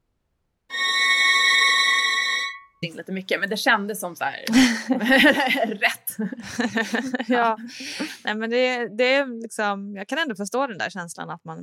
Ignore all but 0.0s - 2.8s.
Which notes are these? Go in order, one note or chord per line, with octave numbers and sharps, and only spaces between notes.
C#6 A#6 B6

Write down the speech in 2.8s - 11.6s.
in lite mycket, men det kändes som så här rätt. ja. Nej, men det, det är liksom, jag kan ändå förstå den där känslan att man,